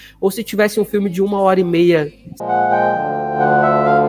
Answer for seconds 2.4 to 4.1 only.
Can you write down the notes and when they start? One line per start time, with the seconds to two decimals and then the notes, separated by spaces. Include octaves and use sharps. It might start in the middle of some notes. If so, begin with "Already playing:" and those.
Already playing: A#2 F3 G#3
2.49 F#5
2.72 G5
2.94 D2 D3 F3
3.40 F#5
3.63 E5
3.86 F5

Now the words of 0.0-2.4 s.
ou se tivesse um filme de uma hora e meia